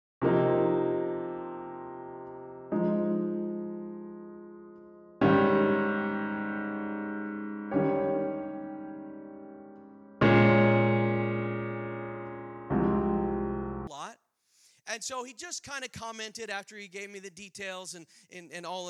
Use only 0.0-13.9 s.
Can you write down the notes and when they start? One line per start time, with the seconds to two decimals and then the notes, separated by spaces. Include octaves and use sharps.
0.22 C3 F3 A#3 D#4
2.72 F3 G#3 D#4
5.21 G#2 D#3 G3 C#4
7.71 D#3 G3 C#4 G4 C#5
10.21 A#2 G#3 C#4 G#4 C#5
12.70 C2 C3 F3 G#3 C4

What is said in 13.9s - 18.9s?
lot and so he just kind of commented after he gave me the details and, and, and all